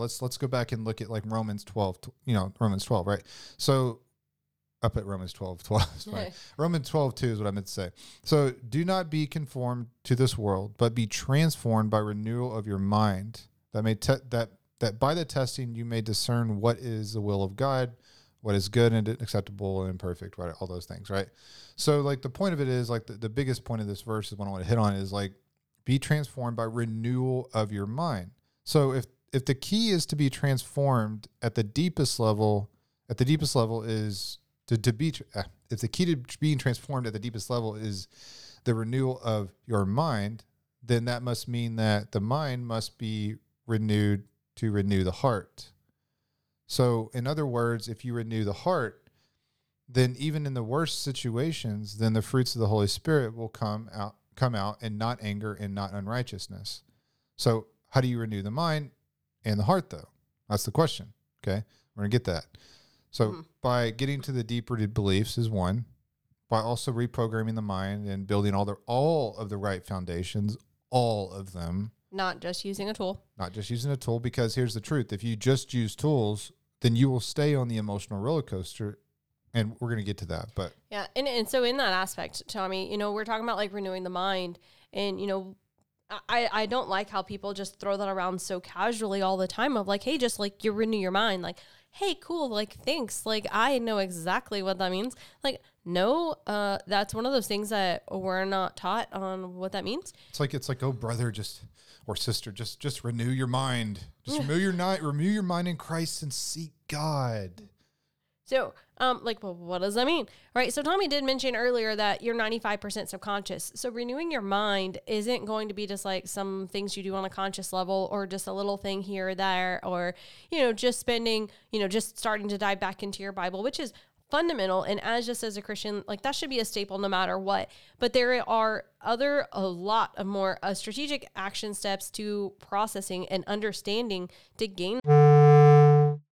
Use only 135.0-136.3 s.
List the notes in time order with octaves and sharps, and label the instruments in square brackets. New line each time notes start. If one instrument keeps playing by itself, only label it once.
[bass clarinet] D3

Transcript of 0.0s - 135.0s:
let's let's go back and look at like Romans 12, you know, Romans 12, right? So up at Romans 12, 12. Right. Romans 12, 2 is what I meant to say. So do not be conformed to this world, but be transformed by renewal of your mind that may te- that that by the testing you may discern what is the will of God, what is good and acceptable and perfect, right? All those things, right? So, like, the point of it is, like, the, the biggest point of this verse is what I want to hit on is like, be transformed by renewal of your mind. So, if if the key is to be transformed at the deepest level, at the deepest level is to, to be, uh, if the key to being transformed at the deepest level is the renewal of your mind, then that must mean that the mind must be renewed to renew the heart. So, in other words, if you renew the heart, then even in the worst situations, then the fruits of the Holy Spirit will come out come out and not anger and not unrighteousness. So, how do you renew the mind and the heart though? That's the question. Okay? We're to get that. So, mm-hmm. by getting to the deep rooted beliefs is one, by also reprogramming the mind and building all the all of the right foundations, all of them not just using a tool. Not just using a tool, because here's the truth: if you just use tools, then you will stay on the emotional roller coaster. And we're going to get to that, but yeah, and and so in that aspect, Tommy, you know, we're talking about like renewing the mind, and you know, I, I don't like how people just throw that around so casually all the time of like, hey, just like you renew your mind. Like, hey, cool, like thanks. Like I know exactly what that means. Like, no, uh, that's one of those things that we're not taught on what that means. It's like it's like, oh brother, just or sister, just just renew your mind. Just renew your night, renew your mind in Christ and seek God. So, um, like, well, what does that mean? Right. So, Tommy did mention earlier that you're 95% subconscious. So, renewing your mind isn't going to be just like some things you do on a conscious level or just a little thing here or there, or, you know, just spending, you know, just starting to dive back into your Bible, which is fundamental and as just as a christian like that should be a staple no matter what but there are other a lot of more uh, strategic action steps to processing and understanding to gain